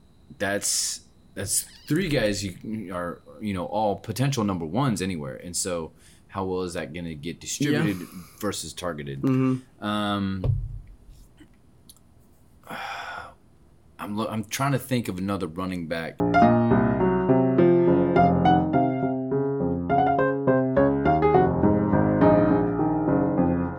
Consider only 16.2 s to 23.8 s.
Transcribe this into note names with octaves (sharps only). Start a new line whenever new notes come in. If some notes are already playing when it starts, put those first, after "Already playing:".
Already playing: A#1
F5
A#2 D#5
C2
F#3
C3
F3
F#1
F1 F5
D#3 F#5
C3 F5
C3
C#3
F2
C#3 F5
F#5
F5
C#3 C5
C3 C5
C#2 C#5
D#2 F5
G#4
F1 F#4
G#2
G#1
A#1 D#4
A#1
D#3
F#1
F2